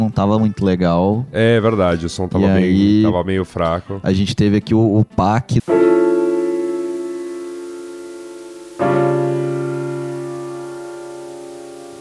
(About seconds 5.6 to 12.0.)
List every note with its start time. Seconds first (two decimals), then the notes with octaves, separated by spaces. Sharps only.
5.68 F3 C#4 E4 A4 C#5
8.79 C#3 G3 D4 F4 C#5